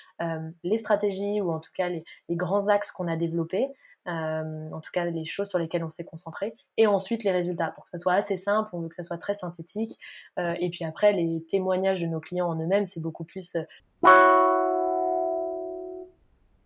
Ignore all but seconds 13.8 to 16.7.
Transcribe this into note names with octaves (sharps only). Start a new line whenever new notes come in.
E4 F#4 C#5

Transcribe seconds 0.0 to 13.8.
euh, les stratégies ou en tout cas les grands axes qu'on a développés. Euh, en tout cas les choses sur lesquelles on s'est concentré, et ensuite les résultats. Pour que ça soit assez simple, on veut que ça soit très synthétique, euh, et puis après les témoignages de nos clients en eux-mêmes, c'est beaucoup plus euh,